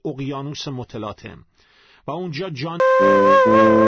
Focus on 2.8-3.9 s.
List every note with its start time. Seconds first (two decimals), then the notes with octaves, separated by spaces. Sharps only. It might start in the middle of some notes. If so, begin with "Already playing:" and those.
Already playing: C5
3.00 G2
3.46 A2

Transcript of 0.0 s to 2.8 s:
اقیانوس متلاطم. و اونجا جان